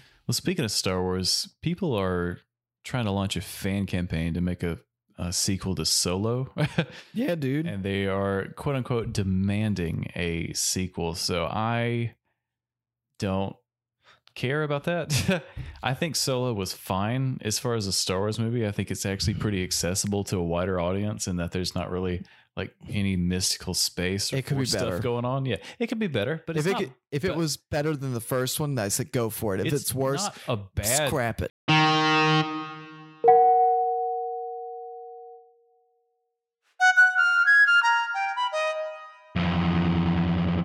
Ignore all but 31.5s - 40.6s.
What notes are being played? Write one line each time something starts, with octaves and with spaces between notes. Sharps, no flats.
D#3
A#4 F#5
F#5
F#6
F6
G#6
F6
A#5
G5
B5
D#5
F2 E3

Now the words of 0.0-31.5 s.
Well, speaking of Star Wars, people are trying to launch a fan campaign to make a, a sequel to Solo. Yeah, dude. and they are quote unquote demanding a sequel. So I don't care about that. I think Solo was fine as far as a Star Wars movie. I think it's actually pretty accessible to a wider audience and that there's not really like any mystical space or It could be force stuff going on. Yeah, it could be better, but if it's it could- if it was better than the first one, I said go for it. If it's, worse, a bad scrap it.